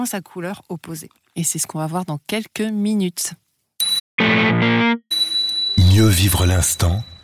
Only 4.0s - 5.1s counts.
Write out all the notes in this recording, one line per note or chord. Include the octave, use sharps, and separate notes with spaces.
A#2 F3 A3
A#3